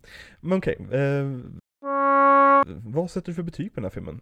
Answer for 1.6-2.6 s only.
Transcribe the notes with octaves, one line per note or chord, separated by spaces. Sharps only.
C#4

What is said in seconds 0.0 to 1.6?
Men okej, eh,